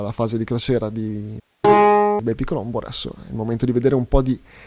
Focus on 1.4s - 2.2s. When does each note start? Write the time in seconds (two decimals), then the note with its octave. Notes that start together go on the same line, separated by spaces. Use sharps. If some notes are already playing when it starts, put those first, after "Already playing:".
1.64 G#3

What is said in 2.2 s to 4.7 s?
Baby Colombo, adesso è il momento di vedere un po' di